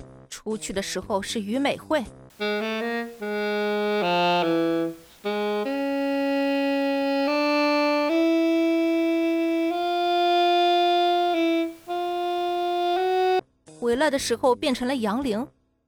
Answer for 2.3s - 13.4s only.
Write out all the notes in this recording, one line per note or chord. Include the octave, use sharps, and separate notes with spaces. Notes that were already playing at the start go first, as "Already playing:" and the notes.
G#3
A3
A#3
G#3
F3
E3
G#3
C#4
D4
E4
F4
E4
F4
F#4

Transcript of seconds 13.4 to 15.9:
回来的时候变成了杨玲，